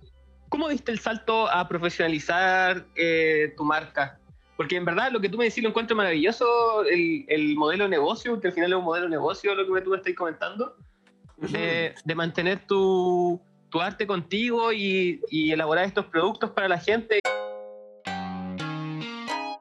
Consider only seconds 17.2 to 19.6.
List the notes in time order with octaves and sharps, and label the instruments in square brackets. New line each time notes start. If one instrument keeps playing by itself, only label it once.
[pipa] G#3 C5 F#5
[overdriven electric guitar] F#2 [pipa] G4
[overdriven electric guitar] D#3 [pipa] C#4
[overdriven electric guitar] A#3
[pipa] C#3 D#4 B5 [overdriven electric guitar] G#5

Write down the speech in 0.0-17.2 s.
cómo diste el salto a profesionalizar eh, tu marca? Porque en verdad lo que tú me decís lo encuentro maravilloso, el, el modelo de negocio, que al final es un modelo de negocio lo que tú me estás comentando, de, de mantener tu, tu arte contigo y, y elaborar estos productos para la gente.